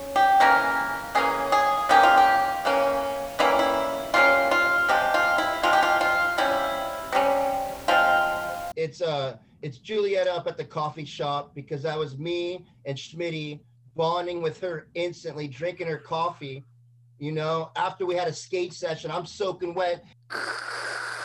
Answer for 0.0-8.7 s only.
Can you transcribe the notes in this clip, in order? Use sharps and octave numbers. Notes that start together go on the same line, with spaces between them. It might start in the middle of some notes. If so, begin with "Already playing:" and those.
Already playing: C#4
G4
C#3 E3 A#3 C#4 A#4
C#3 E3 A#3 C#4 G#4
G#4
C#3 E3 A#3 C#4 G4
F4
G4
C#3 E3 A#3 C#4
E3 G3 A#3 C#4 E4
E4
E3 G3 A#3 C#4 F4
F4
C3 F3 G#3 G4
F4
E4
C3 F3 G#3 F4
G4
F4
F4
C3 G3 C#4 E4
C3 G3 C#4
F3 G#3 C4 F4